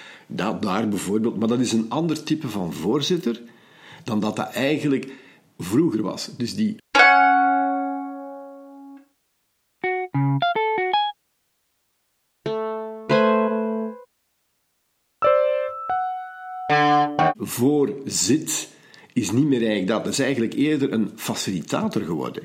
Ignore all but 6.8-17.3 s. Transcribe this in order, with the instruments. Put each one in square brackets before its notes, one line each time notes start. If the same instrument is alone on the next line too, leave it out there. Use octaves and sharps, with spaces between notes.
[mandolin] C#4 F#5
[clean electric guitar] F#4
C#3
F5
A4
F#4
G#5
[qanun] A3
[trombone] A3 [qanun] B4 C5 G#5
[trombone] A3
[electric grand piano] C5 D5 E6
F#5
[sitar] D3
[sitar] D#2 [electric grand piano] F#5 G5 C#6